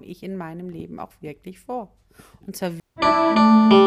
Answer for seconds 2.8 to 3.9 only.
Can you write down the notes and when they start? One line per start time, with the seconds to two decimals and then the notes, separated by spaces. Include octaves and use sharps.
3.02 D4 E4
3.36 A3 D4
3.71 G3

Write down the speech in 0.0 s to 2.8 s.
ich in meinem Leben auch wirklich vor. Und zwar